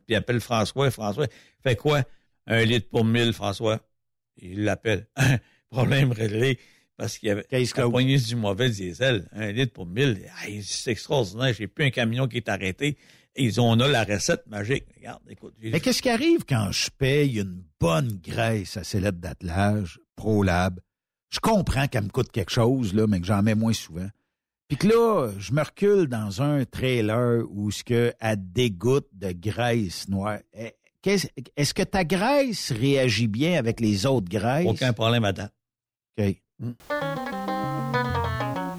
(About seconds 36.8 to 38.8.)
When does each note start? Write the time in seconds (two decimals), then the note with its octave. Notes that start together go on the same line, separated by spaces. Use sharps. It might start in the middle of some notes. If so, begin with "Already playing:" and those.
36.90 D4
37.01 D#3 C#4
37.16 B3 C4
37.26 C#4
37.32 G3 C4
37.47 C4 D#4
37.63 C#3
37.78 A#3
37.94 C3 B3
38.04 F2 B3
38.15 A#3
38.24 B2 A3
38.40 G#3 C#4
38.55 F3 F#3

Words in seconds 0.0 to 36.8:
Puis il appelle François. François, fait quoi? Un litre pour mille, François. Il l'appelle. Problème réglé. Parce qu'il avait Case il a closed. poigné du mauvais diesel. Un litre pour mille. C'est extraordinaire. J'ai plus un camion qui est arrêté. Ils ont, on a la recette magique. Regarde, écoute. Mais qu'est-ce qui arrive quand je paye une bonne graisse à sellette d'attelage, ProLab? Je comprends qu'elle me coûte quelque chose, là, mais que j'en mets moins souvent. Puis que là, je me recule dans un trailer où ce que elle dégoûte de graisse noire. Eh, Est-ce que ta graisse réagit bien avec les autres graisses? Aucun problème à date. OK.